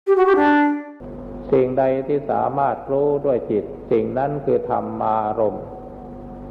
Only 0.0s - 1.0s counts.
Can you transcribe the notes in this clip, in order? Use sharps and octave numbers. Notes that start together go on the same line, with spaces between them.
G4
F#4
G4
D4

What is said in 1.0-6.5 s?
สิ่งใดที่สามารถรู้ด้วยจิต สิ่งนั้นคือธรรมารม